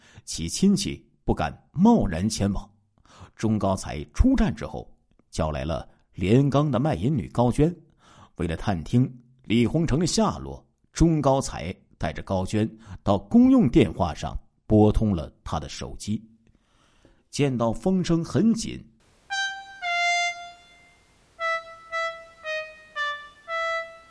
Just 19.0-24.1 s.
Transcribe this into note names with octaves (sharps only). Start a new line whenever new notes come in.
G5
F5
E5
E5
D#5
D5
E5